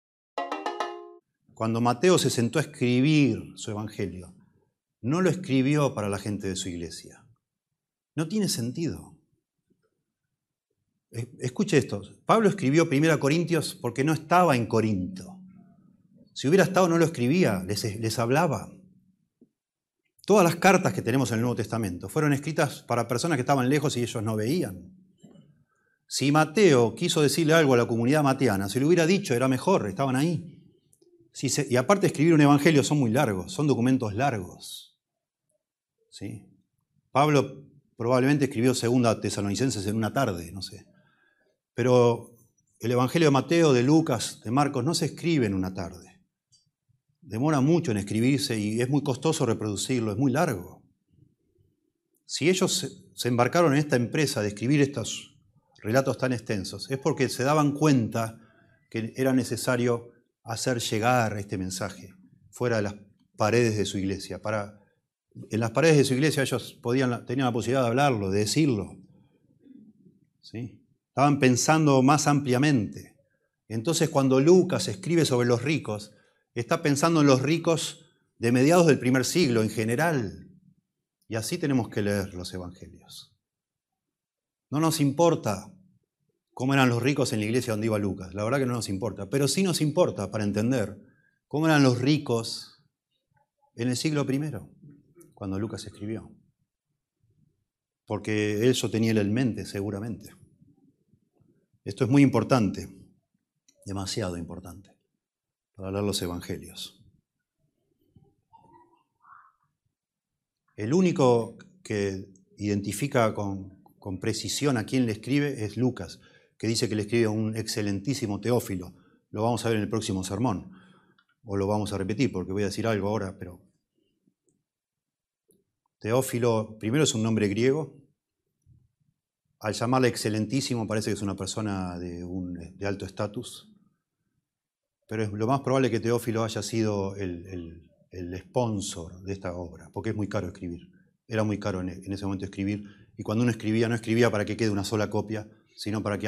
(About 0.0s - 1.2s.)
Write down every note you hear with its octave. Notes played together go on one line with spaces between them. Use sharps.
C#4 F4
D#4 G4
F4 G#4
F4 G#4